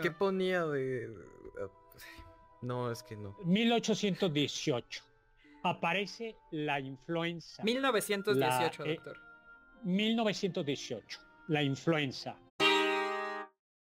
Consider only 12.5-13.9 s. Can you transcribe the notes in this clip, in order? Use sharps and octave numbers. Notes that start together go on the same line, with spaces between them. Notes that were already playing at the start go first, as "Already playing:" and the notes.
G#3 D#4 G4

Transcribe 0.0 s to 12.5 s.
¿Qué ponía de...? No, es que no. 1818. Aparece la influenza. 1918, eh, doctor. 1918. La influenza.